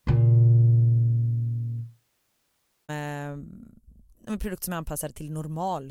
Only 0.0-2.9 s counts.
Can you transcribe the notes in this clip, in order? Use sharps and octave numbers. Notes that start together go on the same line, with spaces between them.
A#2 C#3